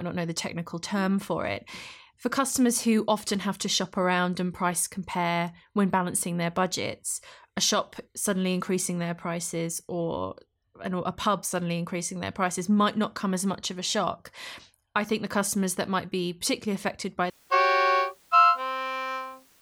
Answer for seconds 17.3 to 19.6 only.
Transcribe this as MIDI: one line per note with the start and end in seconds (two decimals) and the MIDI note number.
17.52 18.05 66
17.52 18.05 67
17.52 18.05 73
18.33 18.51 77
18.33 18.51 84
18.33 18.51 88
18.57 19.39 60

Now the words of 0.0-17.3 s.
not know the technical term for it. For customers who often have to shop around and price compare when balancing their budgets, a shop suddenly increasing their prices or a pub suddenly increasing their prices might not come as much of a shock. I think the customers that might be particularly affected by